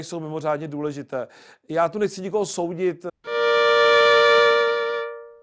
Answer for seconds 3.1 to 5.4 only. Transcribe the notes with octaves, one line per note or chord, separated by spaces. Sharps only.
A#4 D5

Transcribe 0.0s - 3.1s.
jsou mimořádně důležité. Já tu nechci nikoho soudit, eh,